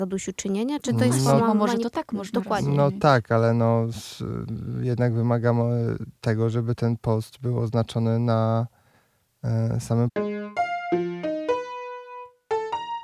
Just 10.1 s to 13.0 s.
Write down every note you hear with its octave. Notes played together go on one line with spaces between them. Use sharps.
G#3
F5
F3
D#4
B4
A4
A#5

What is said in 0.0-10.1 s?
zadośćuczynienia, czy to jest no, forma... No, może to tak można Dokładnie. No tak, ale no jednak wymagamy tego, żeby ten post był oznaczony na samym